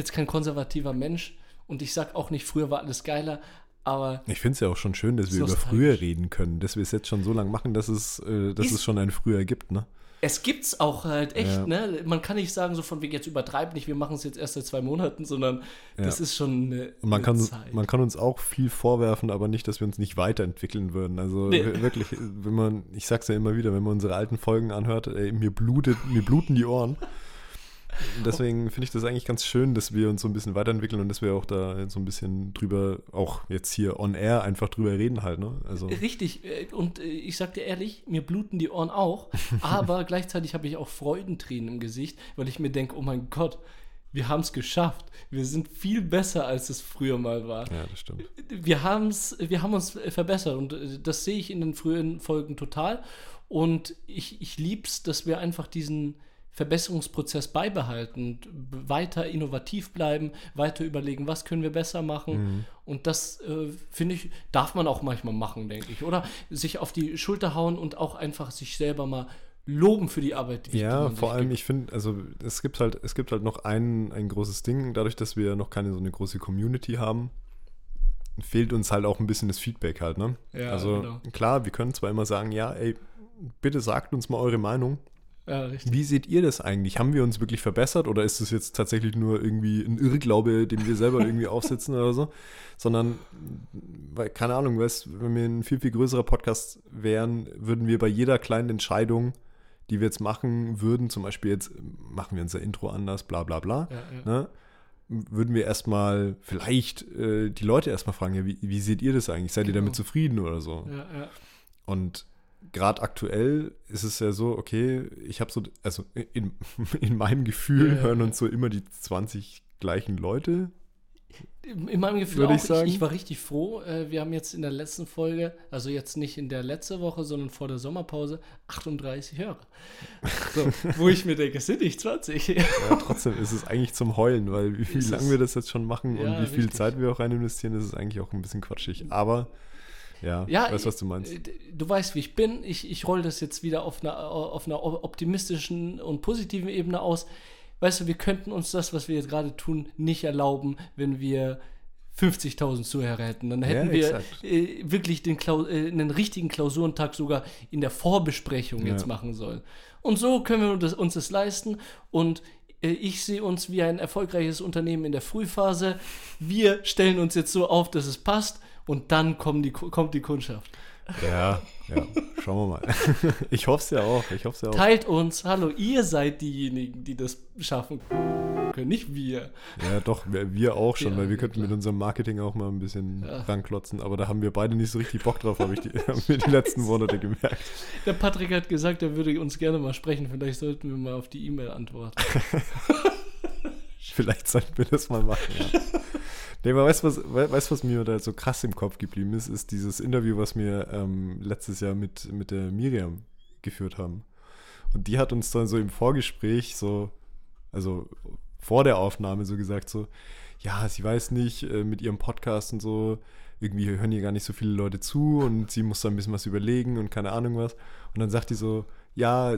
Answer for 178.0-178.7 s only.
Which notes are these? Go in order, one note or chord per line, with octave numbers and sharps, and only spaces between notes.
C3 E3 F4 G4
F#4 G#4